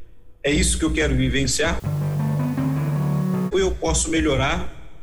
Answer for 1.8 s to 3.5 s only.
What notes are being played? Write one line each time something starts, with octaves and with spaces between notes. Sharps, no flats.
G1 G2 D3
G3
A3
B3
D2 D3 C4
E3
F#3
B2